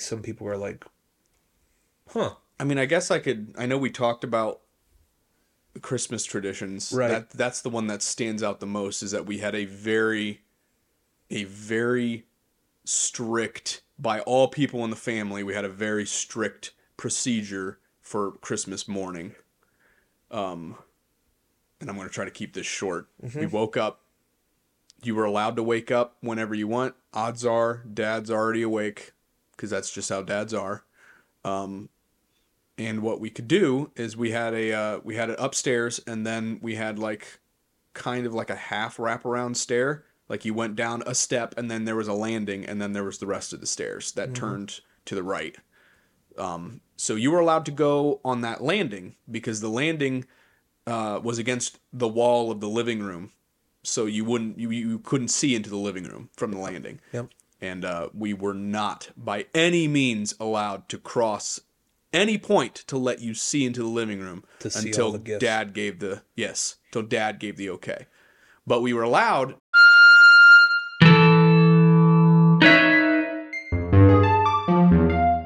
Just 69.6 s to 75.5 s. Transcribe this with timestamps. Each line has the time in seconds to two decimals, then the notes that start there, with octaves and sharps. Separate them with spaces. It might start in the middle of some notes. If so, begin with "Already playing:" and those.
69.74 F6
71.02 E3 A4
72.62 D#4 B4 C#5 E5
73.53 C7
73.72 F2
73.93 G2
74.09 G#4
74.23 A5
74.46 D6
74.68 F3
74.91 E2
75.10 F5